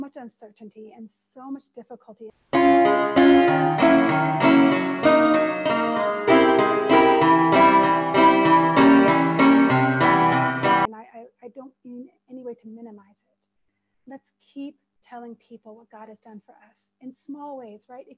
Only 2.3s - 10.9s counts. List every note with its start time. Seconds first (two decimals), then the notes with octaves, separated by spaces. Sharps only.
2.53 C#4 F4
2.85 G#3
3.16 C#4 F4
3.48 D#3
3.78 F#3 A#3 C#4 E4
4.09 D#3
4.40 F#3 A#3 C#4 E4
4.71 F#3
5.03 A#3 D#4
5.34 F#3
5.65 A#3 D#4
5.96 G#3
6.28 C4 E4 G4 A#4
6.58 G#3
6.89 C4 E4 G4 A#4
7.21 E3
7.52 G3 C4 E4
7.83 E3
8.14 G3 C4 E4
8.45 E3
8.76 G3 A#3 C#4
9.08 E3
9.39 G3 A#3 C#4
9.70 C3
10.01 E3 G3 B3
10.32 C3
10.63 E3 G3 B3